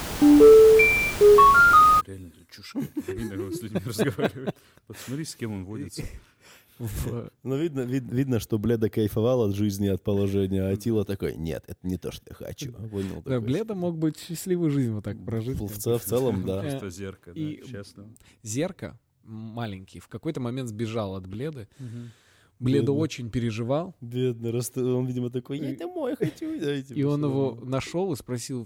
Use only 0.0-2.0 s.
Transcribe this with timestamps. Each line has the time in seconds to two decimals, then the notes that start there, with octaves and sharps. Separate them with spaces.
0.22 D4
0.40 A4
0.79 D7
1.21 G#4
1.38 C#6
1.54 F6
1.73 D#6